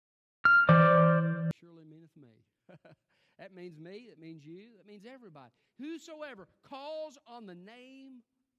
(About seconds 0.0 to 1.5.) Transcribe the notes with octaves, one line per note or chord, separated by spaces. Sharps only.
F6
E3 C5 D5 D6